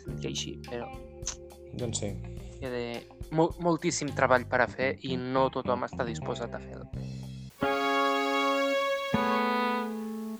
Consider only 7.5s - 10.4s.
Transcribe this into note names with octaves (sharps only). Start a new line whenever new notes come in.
C#4 G#4 C#5 F5 G#5
A3 B3 G#4